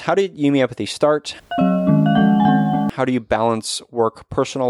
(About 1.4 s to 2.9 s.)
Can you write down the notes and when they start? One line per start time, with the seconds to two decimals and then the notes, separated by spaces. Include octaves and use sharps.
1.51 F5
1.58 F#3 C4 D#5
1.87 D#3 G#3 C#4
2.06 F5
2.15 F3 G#3 C#4 F#5
2.40 G#5
2.45 D#3 G#3 C4 F#5
2.73 G#3 C#4